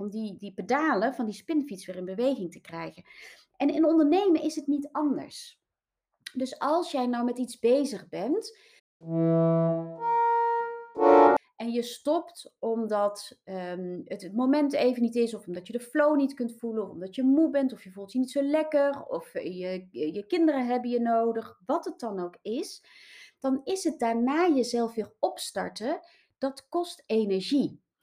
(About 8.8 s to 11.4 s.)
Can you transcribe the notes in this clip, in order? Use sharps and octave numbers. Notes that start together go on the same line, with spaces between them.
E3
A#4
C#4 D4 F4 F#4 A4 A#4